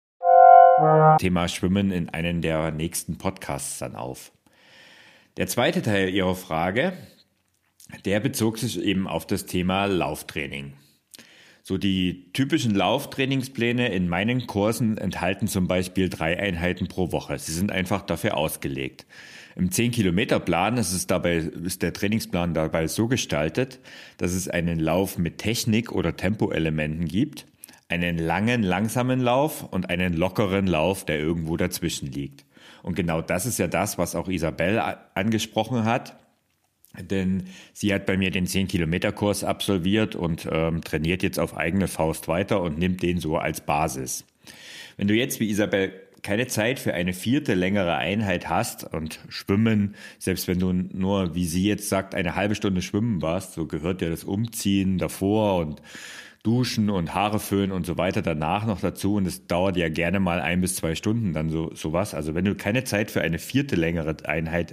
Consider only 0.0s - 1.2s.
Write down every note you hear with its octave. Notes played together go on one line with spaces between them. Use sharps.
C5 F5 F#5
D#3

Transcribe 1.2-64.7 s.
Thema Schwimmen in einen der nächsten Podcasts dann auf. Der zweite Teil Ihrer Frage, der bezog sich eben auf das Thema Lauftraining. So die typischen Lauftrainingspläne in meinen Kursen enthalten zum Beispiel drei Einheiten pro Woche. Sie sind einfach dafür ausgelegt. Im 10-Kilometer-Plan ist es dabei, ist der Trainingsplan dabei so gestaltet, dass es einen Lauf mit Technik oder Tempoelementen gibt, einen langen, langsamen Lauf und einen lockeren Lauf, der irgendwo dazwischen liegt. Und genau das ist ja das, was auch Isabel angesprochen hat denn sie hat bei mir den 10-Kilometer-Kurs absolviert und ähm, trainiert jetzt auf eigene Faust weiter und nimmt den so als Basis. Wenn du jetzt wie Isabel keine Zeit für eine vierte längere Einheit hast und schwimmen, selbst wenn du nur, wie sie jetzt sagt, eine halbe Stunde schwimmen warst, so gehört ja das Umziehen davor und Duschen und Haare föhnen und so weiter danach noch dazu und es dauert ja gerne mal ein bis zwei Stunden dann so sowas. Also wenn du keine Zeit für eine vierte längere Einheit